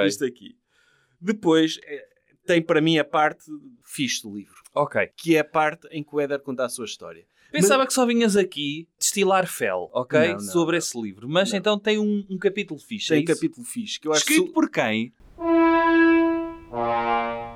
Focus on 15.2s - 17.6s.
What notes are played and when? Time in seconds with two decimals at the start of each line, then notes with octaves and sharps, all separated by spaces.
15.40 E4
16.71 A#2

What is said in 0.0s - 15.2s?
isto aqui. Depois, eh, tem para mim a parte fixe do livro, Ok. que é a parte em que o Éder conta a sua história. Pensava que só vinhas aqui destilar fel, ok? Não, não, Sobre não. esse livro. Mas então tem um, um capítulo fixe. Tem é isso? capítulo fixe, que eu acho que Escrito su- por quem?